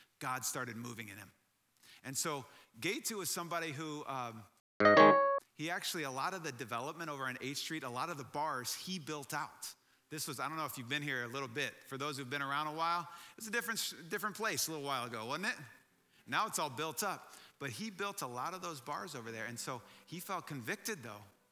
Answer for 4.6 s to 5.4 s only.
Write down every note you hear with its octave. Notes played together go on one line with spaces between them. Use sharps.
G#2 D#5
D#3 G#3 C#5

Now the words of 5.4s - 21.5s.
he actually, a lot of the development over on 8th Street, a lot of the bars, he built out. This was, I don't know if you've been here a little bit. For those who've been around a while, it's a different, different place a little while ago, wasn't it? Now it's all built up. But he built a lot of those bars over there. And so he felt convicted though.